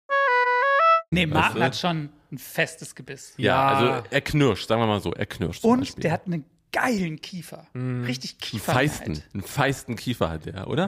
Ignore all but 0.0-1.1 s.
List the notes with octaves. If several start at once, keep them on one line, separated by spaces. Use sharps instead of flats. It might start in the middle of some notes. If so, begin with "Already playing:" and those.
C#5
B4
B4
C#5
E5